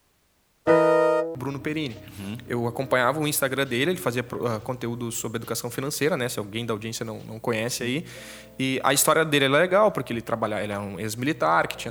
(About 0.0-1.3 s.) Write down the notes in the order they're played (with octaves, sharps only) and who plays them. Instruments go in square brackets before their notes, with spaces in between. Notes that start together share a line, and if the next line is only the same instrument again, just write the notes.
[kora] E3 B4 [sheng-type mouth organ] A#4 D#5